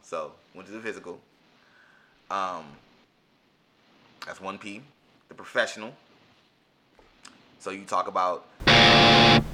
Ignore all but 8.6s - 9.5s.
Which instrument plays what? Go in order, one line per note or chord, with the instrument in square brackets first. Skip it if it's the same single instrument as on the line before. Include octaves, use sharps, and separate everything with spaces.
[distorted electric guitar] D2 A#2